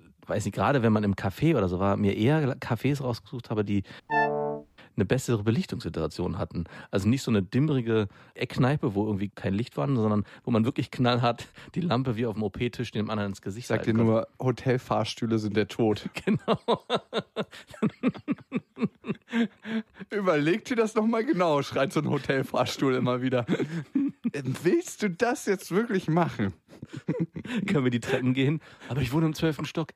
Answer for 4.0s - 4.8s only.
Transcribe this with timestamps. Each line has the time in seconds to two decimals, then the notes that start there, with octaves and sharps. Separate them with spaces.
4.10 D3 A3 D4 F5 A5